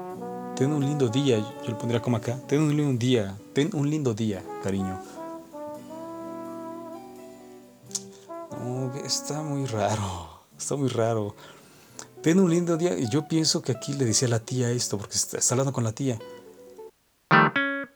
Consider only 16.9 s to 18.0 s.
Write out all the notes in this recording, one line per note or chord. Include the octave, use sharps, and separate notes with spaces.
D#3 F3 G3 A3
C#4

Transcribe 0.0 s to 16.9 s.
Ten un lindo día, yo lo pondría como acá. Ten un lindo día, ten un lindo día, cariño. Está muy raro, está muy raro. Ten un lindo día. Y yo pienso que aquí le decía a la tía esto, porque está hablando con la tía.